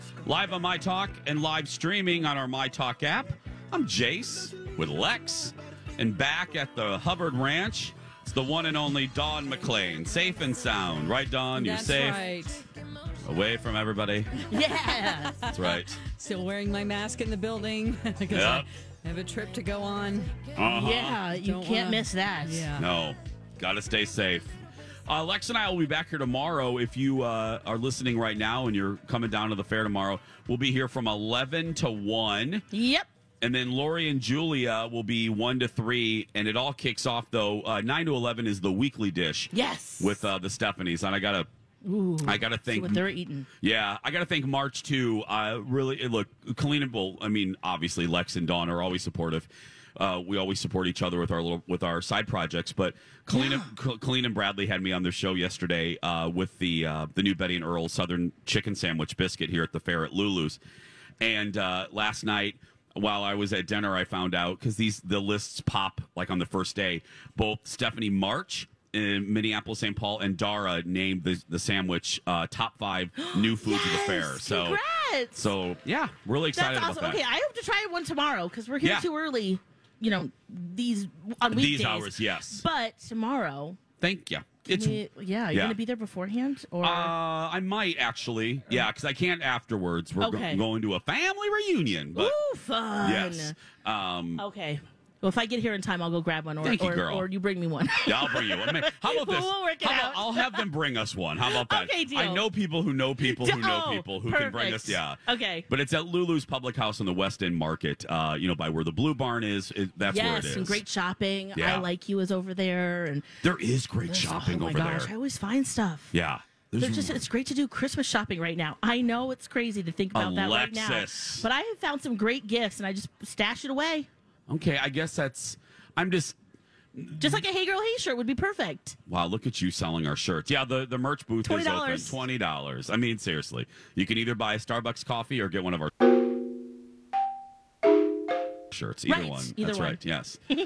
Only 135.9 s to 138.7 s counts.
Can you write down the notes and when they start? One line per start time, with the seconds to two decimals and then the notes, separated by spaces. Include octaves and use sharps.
136.00 B3 F4 F#4 A#4 C5
137.13 G5
137.83 D#4 F4 G#4 E5
138.28 C5 F5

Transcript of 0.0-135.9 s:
live on My Talk and live streaming on our My Talk app. I'm Jace with Lex, and back at the Hubbard Ranch. It's the one and only Dawn McLean, safe and sound, right, Dawn? You're That's safe, right. away from everybody. Yeah. That's right. Still wearing my mask in the building because Yep. I have a trip to go on. Uh-huh. Yeah, you Don't can't wanna- miss that. Yeah. No, got to stay safe. Uh, Lex and I will be back here tomorrow. If you uh, are listening right now and you're coming down to the fair tomorrow, we'll be here from 11 to 1. Yep. And then Lori and Julia will be 1 to 3. And it all kicks off, though. Uh, 9 to 11 is the weekly dish Yes. with uh, the Stephanies. And I got to. Ooh. I got to See think. what they're eating. Yeah, I got to thank March too. Uh, really, look, Colleen well, I mean, obviously Lex and Dawn are always supportive. Uh, we always support each other with our little with our side projects. But Colleen, Co- Colleen and Bradley had me on their show yesterday uh, with the uh, the new Betty and Earl Southern Chicken Sandwich Biscuit here at the fair at Lulu's. And uh, last night, while I was at dinner, I found out because these the lists pop like on the first day. Both Stephanie March in Minneapolis, St. Paul, and Dara named the the sandwich uh, top five new foods of the fair. So, Congrats. so yeah, really excited That's awesome. about Okay. I hope to try one tomorrow because we're here Yeah. too early. You know, these on weekdays. These hours, yes. But tomorrow, Thank you. It's we- yeah, you're yeah. gonna be there beforehand, or Uh, I might actually, yeah, because I can't afterwards. We're go- going to a family reunion, but ooh, fun. yes, um, Okay. Well, if I get here in time, I'll go grab one, or Thank you, or, girl. or you bring me one. yeah, I'll bring you one. Man, How about this? We'll work it How about- out. I'll have them bring us one. How about that? Okay, deal. I know people who know people who know Oh, people who can bring us. Yeah. Okay. But it's at Lulu's Public House in the West End Market. Uh, you know, by where the Blue Barn is. It, that's where it yes, is. and great shopping. Yeah. I like you is over there, and There is great shopping oh my over gosh, I there. always find stuff. Yeah. There's They're just, it's great to do Christmas shopping right now. I know it's crazy to think about that right now, Alexis. but I have found some great gifts, and I just stash it away. Okay. I guess that's. I'm just. Just like a Hey Girl Hey shirt would be perfect. Wow, look at you selling our shirts. Yeah, the, the merch booth is open. $20. Twenty dollars. I mean, seriously, you can either buy a Starbucks coffee or get one of our